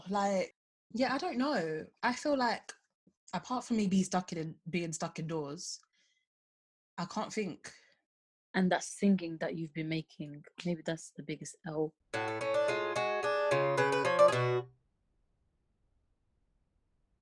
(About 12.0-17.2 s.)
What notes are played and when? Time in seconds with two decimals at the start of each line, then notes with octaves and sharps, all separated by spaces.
12.14 A2 F#4
12.28 A3
12.41 A2 C#4
12.54 D4
12.68 G#3 F4
12.96 G#3 F#4
13.23 G#3 D4
13.51 C#3 F4
13.77 C#3 B4
13.92 B4
14.05 F3 C#5
14.19 D5
14.28 G#4
14.32 B2 F#4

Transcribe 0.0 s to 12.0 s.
Like, yeah, I don't know. I feel like apart from me being stuck in being stuck indoors, I can't think. and that singing that you've been making, maybe that's the biggest L.